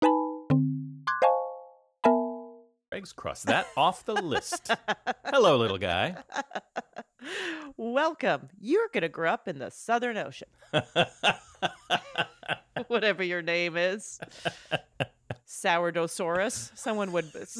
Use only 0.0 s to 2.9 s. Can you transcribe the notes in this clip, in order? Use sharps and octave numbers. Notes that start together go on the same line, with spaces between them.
D#4 B4 G#5 A5 B5
D3 C4
C6 D6 F#6 G#6
C5 D#5 F5 G#5 A5 C#6
B3 A#4 E5 G#5 A5 B5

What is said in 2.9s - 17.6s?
eggs. Cross that off the list. Hello, little guy. Welcome. You're going to grow up in the Southern Ocean. Whatever your name is. Sourdoughsaurus. Someone would.